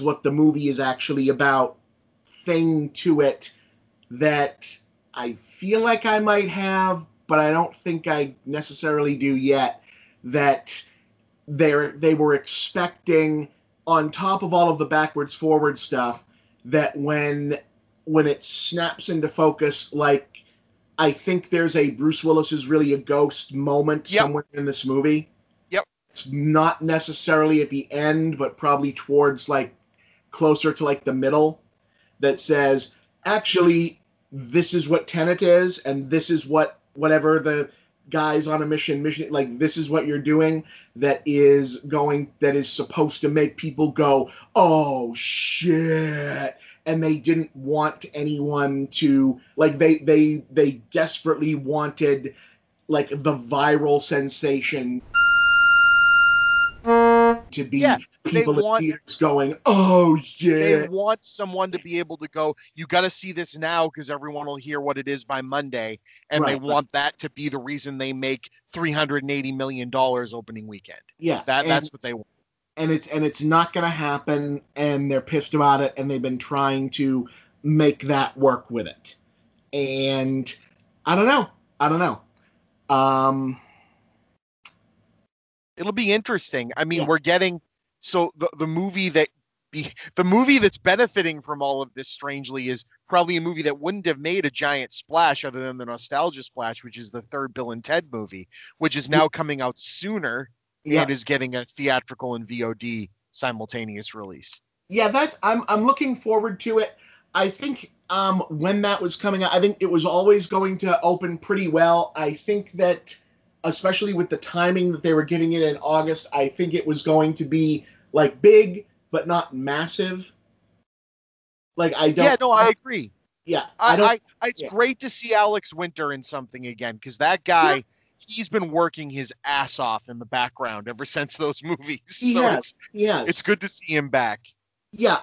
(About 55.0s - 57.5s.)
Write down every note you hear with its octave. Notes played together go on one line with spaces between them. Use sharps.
F6
A#3